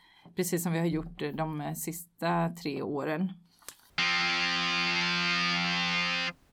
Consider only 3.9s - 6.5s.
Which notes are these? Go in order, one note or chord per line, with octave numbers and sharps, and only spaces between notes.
F3 C4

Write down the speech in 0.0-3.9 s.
Precis som vi har gjort de sista tre åren.